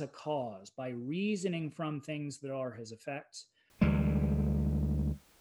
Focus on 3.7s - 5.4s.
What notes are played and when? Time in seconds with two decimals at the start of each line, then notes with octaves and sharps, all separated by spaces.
3.81 D2 E3 G3 G#3